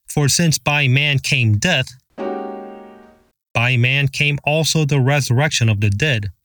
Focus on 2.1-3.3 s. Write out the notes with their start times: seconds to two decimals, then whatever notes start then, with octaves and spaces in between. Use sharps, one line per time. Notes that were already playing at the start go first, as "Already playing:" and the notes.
2.18 G#3 A#3 C#4 D#4 F#4 G4